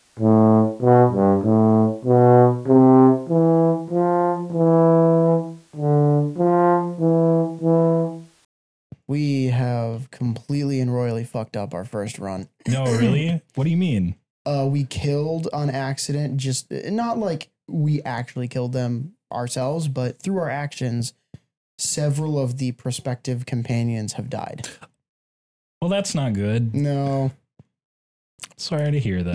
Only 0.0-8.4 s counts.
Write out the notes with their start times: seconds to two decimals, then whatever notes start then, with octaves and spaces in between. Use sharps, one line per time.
0.20 A2
0.81 B2
1.12 G2
1.43 A2
2.05 B2
2.67 C3
3.29 E3
3.90 F3
4.52 E3
5.76 D3
6.37 F3
6.99 E3
7.61 E3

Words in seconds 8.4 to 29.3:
We have completely and royally fucked up our first run. No, really? what do you mean? uh, we killed on accident. Just not like we actually killed them ourselves, but through our actions, several of the prospective companions have died. Well, that's not good. No, Sorry to hear that.